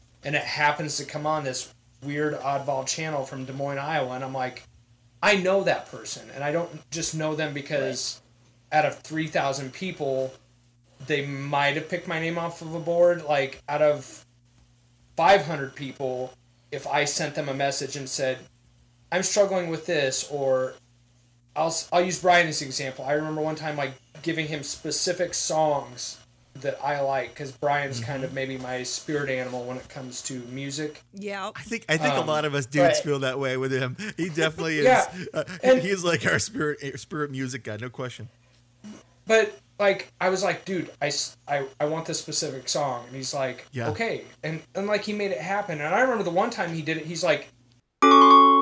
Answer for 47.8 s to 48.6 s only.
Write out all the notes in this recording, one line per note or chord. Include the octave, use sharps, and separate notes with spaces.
C#4 F#4 A4 D6
C#6
C6
C#6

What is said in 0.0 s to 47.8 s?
and it happens to come on this weird oddball channel from des moines iowa and i'm like i know that person and i don't just know them because out of 3000 people they might have picked my name off of a board like out of 500 people if I sent them a message and said, I'm struggling with this, or I'll, I'll use Brian as an example. I remember one time like giving him specific songs that I like because Brian's kind of maybe my spirit animal when it comes to music. Yeah. I think I think Um, a lot of us dudes right. feel that way with him. He definitely is. Yeah. Uh, And- he's like our spirit spirit music guy, no question. But like I was like, dude, I, I, I want this specific song, and he's like, Yeah. okay, and and like he made it happen. And I remember the one time he did it, he's like,